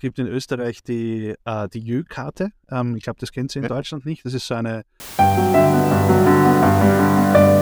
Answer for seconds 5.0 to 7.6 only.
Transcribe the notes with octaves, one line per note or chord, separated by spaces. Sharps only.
G2 G5
F#3
D3 E5
B3
G2
F#3
D3
B3
G2
G3
D3
B3
G2 D5